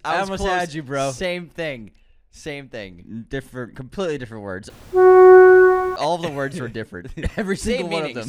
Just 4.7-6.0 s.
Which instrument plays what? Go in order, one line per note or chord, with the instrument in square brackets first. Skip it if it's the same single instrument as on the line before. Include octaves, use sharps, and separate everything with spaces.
[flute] F#4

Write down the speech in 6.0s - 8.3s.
All of the words were different. Every single Same one meaning, of them.